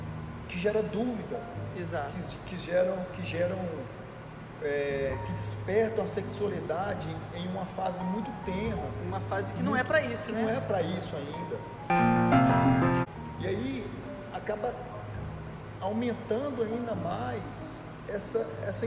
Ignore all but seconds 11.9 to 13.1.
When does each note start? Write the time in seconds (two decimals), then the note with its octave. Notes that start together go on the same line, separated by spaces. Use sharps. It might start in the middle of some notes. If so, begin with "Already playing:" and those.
Already playing: F3 G5
11.99 A#2
12.16 A#2
12.32 C3 F5
12.49 F2
12.65 C3
12.82 F3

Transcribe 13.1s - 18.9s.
E aí acaba aumentando ainda mais essa, essa